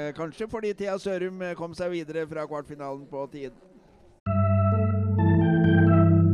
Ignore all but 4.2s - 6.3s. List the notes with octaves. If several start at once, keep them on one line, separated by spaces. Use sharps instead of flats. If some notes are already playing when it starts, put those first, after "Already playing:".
G2 E5
A3
E3 A5
G5
G2 G5
E5